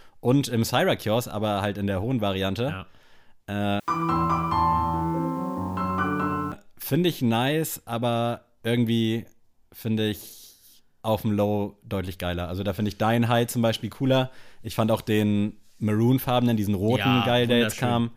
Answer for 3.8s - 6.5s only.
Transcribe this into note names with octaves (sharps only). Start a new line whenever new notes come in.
E3 B5 D6
E2 C6 E6
E3 B5 D6
E2 A5 C6
E2
E3
C4
F#3
F#2
F#3 C6 E6
D3 D6 F#6
F#2 C6 E6